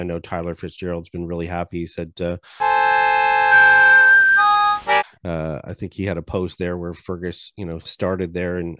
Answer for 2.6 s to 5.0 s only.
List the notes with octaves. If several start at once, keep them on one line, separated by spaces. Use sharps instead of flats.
A4 C5 G#5
G6
G#5 D#6
G3 D4 A#4 G#5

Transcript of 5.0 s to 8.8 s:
uh, I think he had a post there where Fergus, you know, started there, and